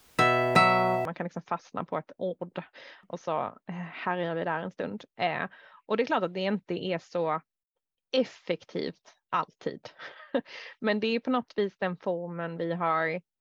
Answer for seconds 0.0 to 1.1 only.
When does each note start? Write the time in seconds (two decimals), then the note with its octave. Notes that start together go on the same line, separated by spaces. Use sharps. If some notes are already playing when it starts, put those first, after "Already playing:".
0.19 B2 E5
0.55 F#3 E5